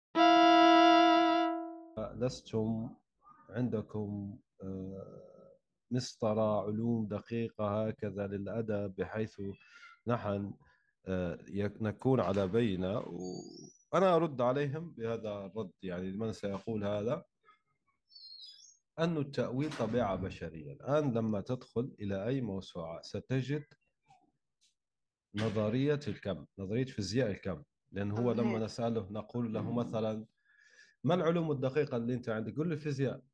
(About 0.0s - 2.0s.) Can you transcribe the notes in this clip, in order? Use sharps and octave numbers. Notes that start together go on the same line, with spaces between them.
E4 F5